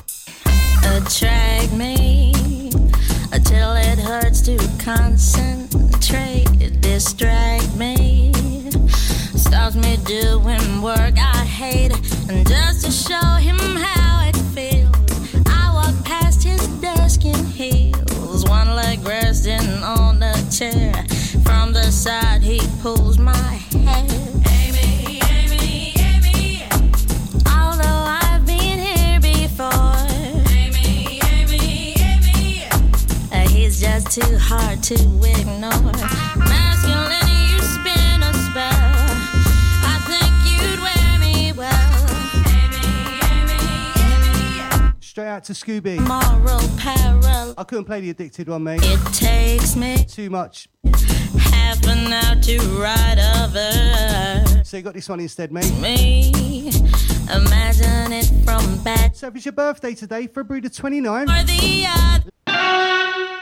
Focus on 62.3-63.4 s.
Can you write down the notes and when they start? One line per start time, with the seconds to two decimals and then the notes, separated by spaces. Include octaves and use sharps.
62.48 G4
62.54 F5
62.59 F#4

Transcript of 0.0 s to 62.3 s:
attract me until it hurts to concentrate, distract me, stops me doing work I hate, and just to show him how it feels, I walk past his desk in heels, one leg resting on the chair. From the side, he pulls my hair. Amy, Amy, Amy. Although I've been here before, Amy, Amy, Amy. Uh, he's just too hard to ignore. Masculine, you spin a spell. I think you'd wear me well. Amy, Amy, Amy. Straight out to Scooby. Moral parallel. I couldn't play the addicted one, mate. It takes me Too much. Half an hour to write a verse. So you got this one instead, mate. Me, imagine it from back So if it's your birthday today, February the 29th, for the